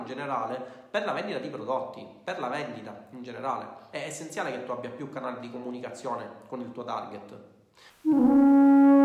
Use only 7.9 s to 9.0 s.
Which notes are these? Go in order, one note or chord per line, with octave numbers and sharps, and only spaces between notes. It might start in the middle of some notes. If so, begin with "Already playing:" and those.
D#4
C#4
B3
C#4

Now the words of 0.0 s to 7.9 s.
generale per la vendita di prodotti, per la vendita in generale. È essenziale che tu abbia più canali di comunicazione con il tuo target